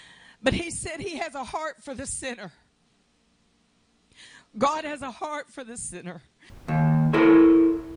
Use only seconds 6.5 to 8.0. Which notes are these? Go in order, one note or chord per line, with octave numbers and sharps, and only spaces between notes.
D#2
E4 A4 A#4 C5 C#5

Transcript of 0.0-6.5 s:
But he said he has a heart for the sinner. God has a heart for the sinner,